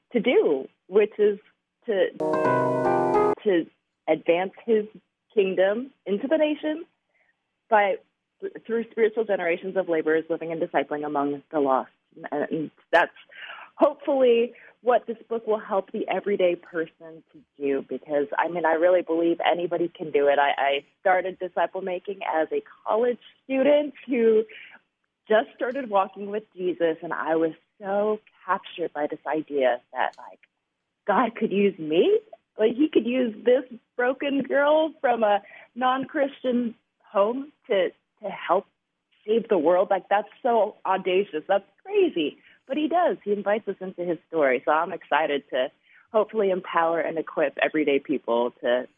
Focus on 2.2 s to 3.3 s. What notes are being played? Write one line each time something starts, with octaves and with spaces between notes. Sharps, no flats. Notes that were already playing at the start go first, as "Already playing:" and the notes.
Already playing: D#3 F#3
C5
C3 B4
F3 G4
G#4